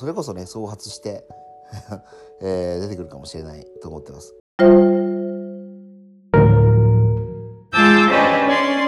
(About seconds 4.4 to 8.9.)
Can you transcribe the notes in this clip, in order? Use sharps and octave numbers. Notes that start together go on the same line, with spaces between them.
G3 F4 C5 E5
D2 A2 F3 F#3 A#4
G#3 F4 A5 D6 E6 G6
C#4 D4 G4 B4 C5 D#5
C#4 D5 C6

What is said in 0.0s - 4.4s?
それこそね創発してえー、出てくるかもしれないと思ってます。